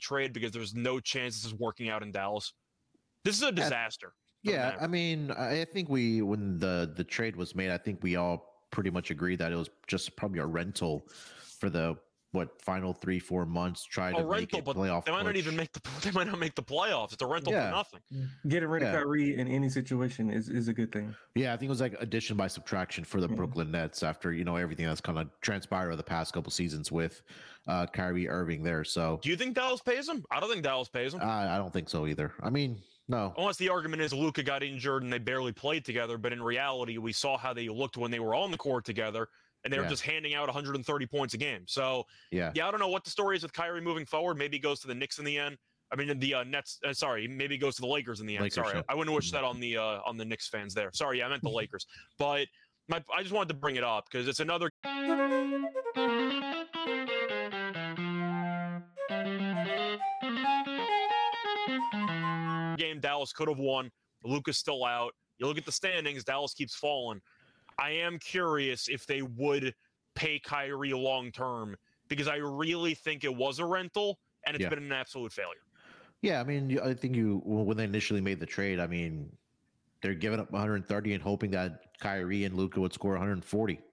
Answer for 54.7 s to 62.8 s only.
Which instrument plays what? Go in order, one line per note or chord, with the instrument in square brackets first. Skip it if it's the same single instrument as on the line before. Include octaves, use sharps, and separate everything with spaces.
[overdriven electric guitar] C#4
[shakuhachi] E4
C#5
C5
C#5
E5
C5
A#4
[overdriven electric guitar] C4 [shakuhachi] A#4
[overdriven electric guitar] A#3
C4
C#4
C#4
E4
E4
[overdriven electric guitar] C4 [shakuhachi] A#4
[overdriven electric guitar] A#3 [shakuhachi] C5
[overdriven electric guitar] G#3
G3
E3
F3
[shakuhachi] F5
G5
F5
C#5
[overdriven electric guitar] G3 [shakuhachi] E5
[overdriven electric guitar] G3
G3
[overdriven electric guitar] F3 [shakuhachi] E5
[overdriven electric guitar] G3 [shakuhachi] E5
[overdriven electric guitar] G#3 [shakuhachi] F5
[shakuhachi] G5
[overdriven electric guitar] C4
A#3
C4
[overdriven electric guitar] C#4 [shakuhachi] G#5
[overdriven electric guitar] C#4
A#4
[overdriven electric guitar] G#4 [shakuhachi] G#5
[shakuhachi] G5
G#5
[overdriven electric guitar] A#4
A#4
G#4
G#4
C4
[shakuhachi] A#5
[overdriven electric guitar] G#3
[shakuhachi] C6
[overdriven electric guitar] E3
[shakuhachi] C6
C#6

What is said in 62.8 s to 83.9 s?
game Dallas could have won. Luka's still out. You look at the standings, Dallas keeps falling. I am curious if they would pay Kyrie long term because I really think it was a rental and it's yeah. been an absolute failure. Yeah, I mean, I think you when they initially made the trade, I mean, they're giving up 130 and hoping that Kyrie and Luka would score 140